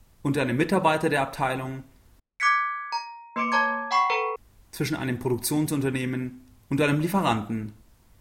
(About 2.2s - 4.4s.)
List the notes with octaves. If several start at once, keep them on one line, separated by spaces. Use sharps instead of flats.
D6 F#6 G#6 B6 C#7
A#5
A#3 B4 C6 D6 C#7 D7
C#5 A5 A#5 D6 G#6
F#5 G5 B5 C#6 C7
A4 B4 A#5